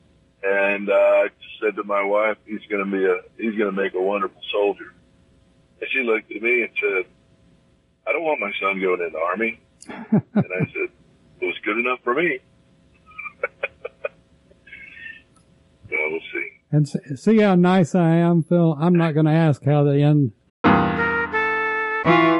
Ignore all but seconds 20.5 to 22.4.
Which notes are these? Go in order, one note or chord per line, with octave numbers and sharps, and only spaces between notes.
E2 G2 A#2
A#4
A4
E3 F4 C#6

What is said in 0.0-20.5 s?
and, uh, I just said to my wife, he's going to be a, he's going to make a wonderful soldier. And she looked at me and said, I don't want my son going in the army. and I said, it was good enough for me. we'll see. And see how nice I am, Phil. I'm not going to ask how the end,